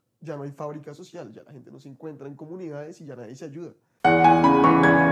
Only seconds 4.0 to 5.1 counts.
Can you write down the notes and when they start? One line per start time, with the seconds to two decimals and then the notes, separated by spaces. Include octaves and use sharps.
4.04 E2 F#5
4.24 E2 G#5
4.44 C#3 B5
4.64 E3 C#6
4.83 E2 G#6